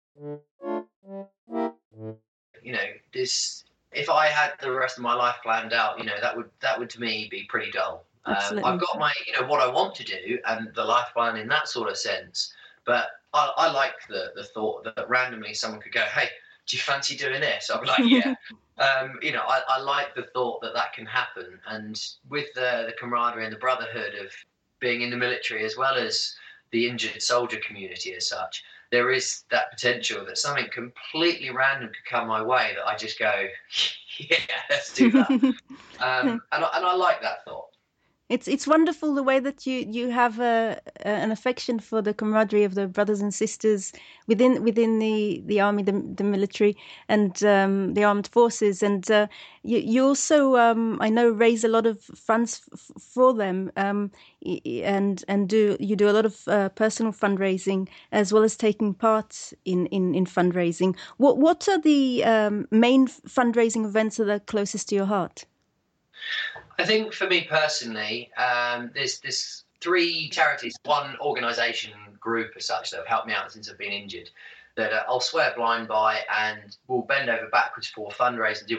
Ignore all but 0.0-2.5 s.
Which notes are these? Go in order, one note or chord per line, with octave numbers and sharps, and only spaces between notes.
D3
A3 D4 F4 C#5
G3
A#3 E4 G4 A#4
A2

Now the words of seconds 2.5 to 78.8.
You know, this if I had the rest of my life planned out, you know, that would that would to me be pretty dull. Um, I've got my, you know, what I want to do and the life plan in that sort of sense. But I, I like the the thought that randomly someone could go, "Hey, do you fancy doing this?" I'd be like, "Yeah." um, you know, I, I, like the thought that that can happen, and with the, the camaraderie and the brotherhood of being in the military, as well as the injured soldier community as such, there is that potential that something completely random could come my way that I just go, yeah, let's do that. um, and, I, and I like that thought. It's it's wonderful the way that you you have a, a, an affection for the camaraderie of the brothers and sisters within within the, the army, the, the military, and um, the armed forces, and uh, you you also um, I know raise a lot of funds f- for them, um, and and do you do a lot of uh, personal fundraising as well as taking part in, in, in fundraising. What what are the um, main fundraising events that are closest to your heart? I think for me personally, um, there's there's three charities, one organisation group as such that have helped me out since I've been injured. That uh, I'll swear blind by and will bend over backwards for, fundraise and do